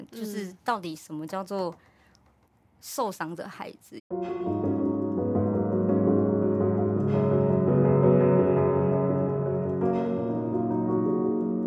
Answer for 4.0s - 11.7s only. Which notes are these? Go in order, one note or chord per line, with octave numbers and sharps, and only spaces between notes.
F#3 F4
F#3 F#4
F4
G#2 D#4
G#2 C#4
F#3
F#3
G#2 B3
G#2
F#3 A#3
F#3
G#2 C#4
G#2
F#3
F#3
G#2
G#2
C#3
F#2
F#3
F#2
C#3 B3
F#2
F#3 B3
F#2
C#3
F#2
F#3
F#2
C#3
F#2
F#3
F#2
F#3 A#3
F#3
A#3
A#2
D#4
A#2
F#3 F4
F#3 D#4
A#2 F#4
A#2 G#4
F#3
F#3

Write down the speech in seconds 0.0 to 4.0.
嗯、就是到底什么叫做受伤的孩子？